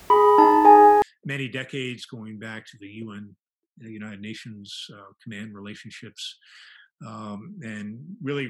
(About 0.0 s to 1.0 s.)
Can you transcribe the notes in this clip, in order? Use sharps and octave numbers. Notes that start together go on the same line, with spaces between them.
G#4 B5
D#4 A5
G#4 G#5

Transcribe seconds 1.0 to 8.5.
many decades, going back to the UN, the United Nations command relationships. Um, and really,